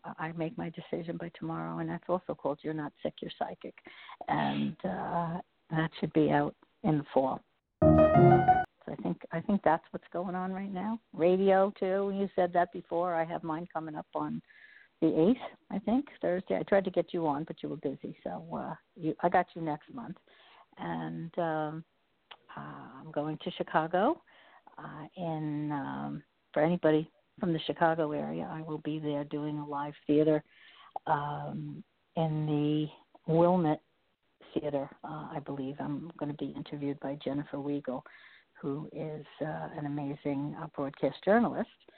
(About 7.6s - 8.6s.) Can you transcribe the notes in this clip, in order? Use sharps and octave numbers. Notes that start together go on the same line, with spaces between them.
D#2 D#5
D#5
C#3 F3 F5
F#5
F#5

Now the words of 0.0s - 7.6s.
I make my decision by tomorrow, and that's also called "You're Not Sick, You're Psychic," and uh, that should be out in the fall.